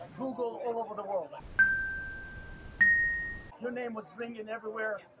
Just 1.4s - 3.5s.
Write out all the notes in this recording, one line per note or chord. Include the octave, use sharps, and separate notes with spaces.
G6
A#6